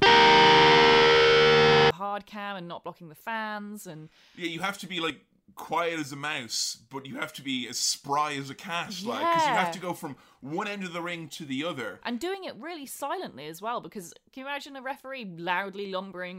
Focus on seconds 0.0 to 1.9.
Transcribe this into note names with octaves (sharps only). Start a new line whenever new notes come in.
G4 A#4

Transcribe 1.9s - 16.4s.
hard cam and not blocking the fans and Yeah, you have to be like quiet as a mouse, but you have to be as spry as a cat, like because you have to go from one end of the ring to the other. and doing it really silently as well because can you imagine a referee loudly lumbering